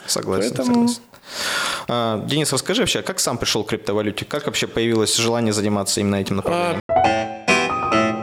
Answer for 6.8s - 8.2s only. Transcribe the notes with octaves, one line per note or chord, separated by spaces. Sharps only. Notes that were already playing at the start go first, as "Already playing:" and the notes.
E5
F#5
A2 G5
E3 B3 E4 G4 C6
D#6
D#6
A2 E6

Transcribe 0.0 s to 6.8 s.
Согласен, Поэтому... согласен. А, Денис, расскажи вообще, как сам пришел к криптовалюте? Как вообще появилось желание заниматься именно этим направлением?